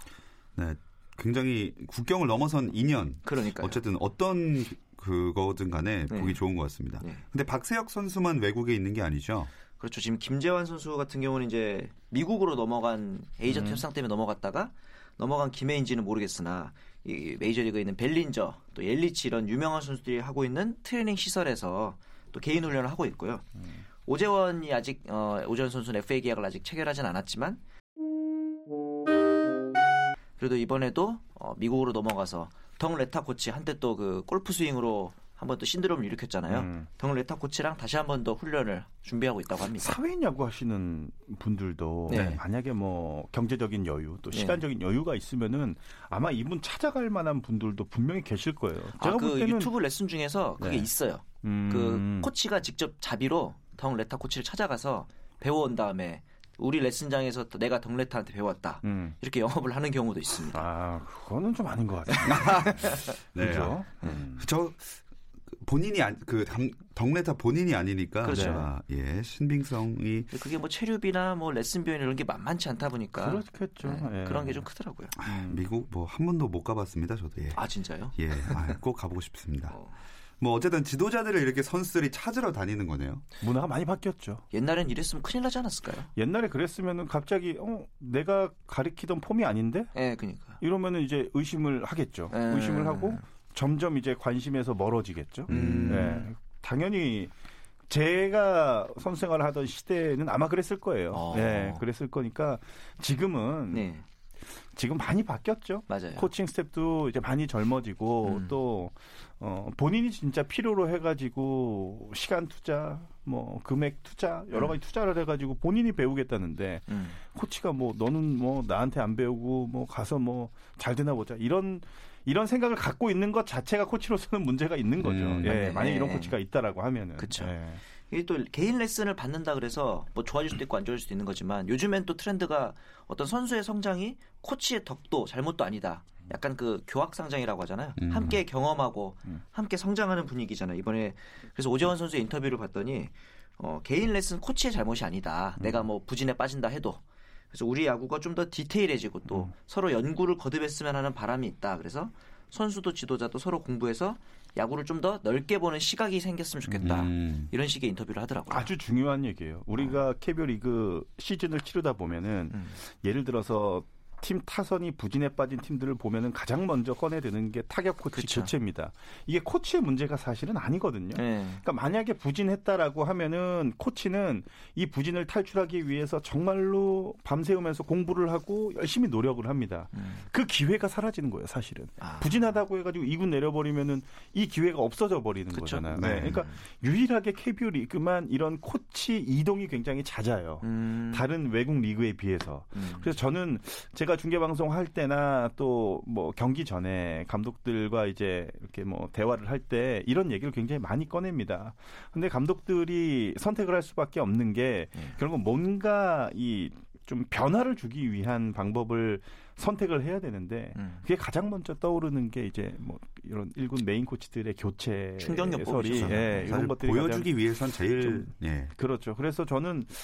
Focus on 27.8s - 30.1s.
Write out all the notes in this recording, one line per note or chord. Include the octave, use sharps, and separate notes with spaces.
D#4
D3
D#4 G4
C3
C#3 F#5